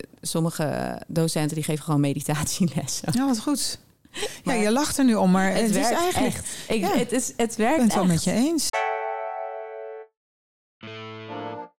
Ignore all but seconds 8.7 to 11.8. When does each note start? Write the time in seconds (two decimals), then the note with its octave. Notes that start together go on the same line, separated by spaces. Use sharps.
8.73 A4 C#5 E5 F#5 G5
10.83 A2 A3
11.28 F3 A#3 D4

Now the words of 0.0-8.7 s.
sommige docenten die geven gewoon meditatielessen. Ja, wat goed. Ja, je lacht er nu om, maar het, het is werkt eigenlijk. Echt. Ik, ja. het, is, het werkt Ik ben het wel met je eens.